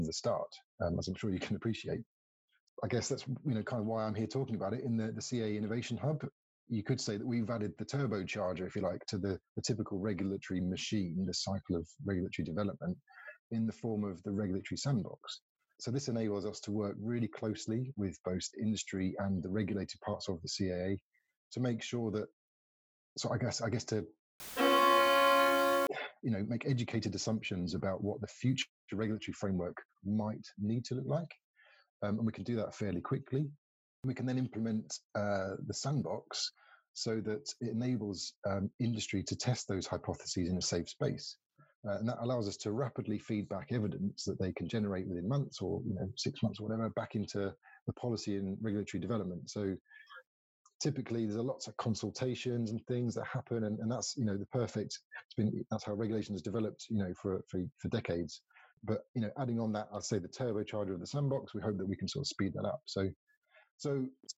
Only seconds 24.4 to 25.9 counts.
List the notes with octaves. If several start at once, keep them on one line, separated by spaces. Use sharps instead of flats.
C#4 F4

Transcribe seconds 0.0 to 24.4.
the start, um, as I'm sure you can appreciate. I guess that's you know kind of why I'm here talking about it in the, the CA Innovation Hub. You could say that we've added the turbocharger, if you like, to the, the typical regulatory machine, the cycle of regulatory development, in the form of the regulatory sandbox. So this enables us to work really closely with both industry and the regulated parts of the CAA to make sure that. So I guess I guess to